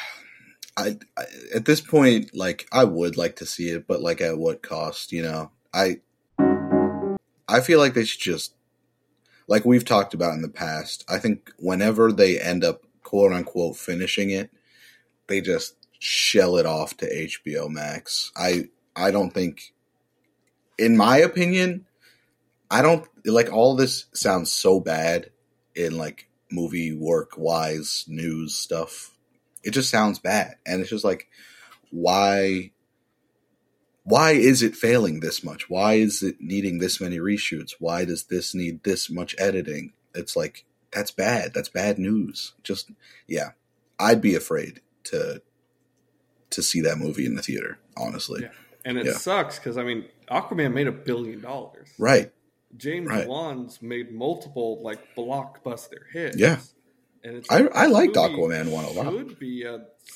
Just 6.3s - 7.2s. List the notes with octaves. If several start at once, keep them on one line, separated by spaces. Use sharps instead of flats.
F#2 D#3 G#3 C#4 F#4
F#2 D#3 G#3 C#4 F#4
G3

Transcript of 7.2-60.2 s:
I feel like they should just like we've talked about in the past. I think whenever they end up quote unquote finishing it, they just shell it off to HBO Max. I I don't think, in my opinion, I don't like all this sounds so bad in like movie work wise news stuff. It just sounds bad. And it's just like why why is it failing this much? Why is it needing this many reshoots? Why does this need this much editing? It's like that's bad. That's bad news. Just yeah. I'd be afraid to to see that movie in the theater, honestly. Yeah. And it Yeah. sucks because, I mean, Aquaman made a billion dollars. Right. James Right. Wan's made multiple, like, blockbuster hits. Yeah. And it's I- like, I this liked Aquaman 1 a lot. should be a